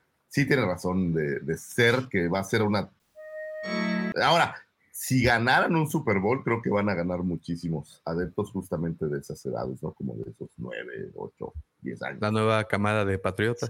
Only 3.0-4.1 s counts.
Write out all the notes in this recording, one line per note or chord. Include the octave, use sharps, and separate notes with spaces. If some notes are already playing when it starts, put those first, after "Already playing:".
D#5
F#3 A3 E4 C#6